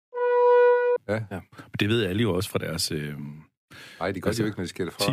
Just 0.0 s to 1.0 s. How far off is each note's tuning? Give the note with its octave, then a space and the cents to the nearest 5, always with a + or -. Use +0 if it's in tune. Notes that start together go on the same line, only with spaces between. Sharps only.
B4 -20